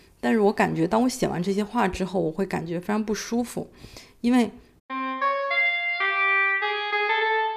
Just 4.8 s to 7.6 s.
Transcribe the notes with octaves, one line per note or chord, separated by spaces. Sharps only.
C4
C#5
F5
G4
G#4
G#4
A4
A4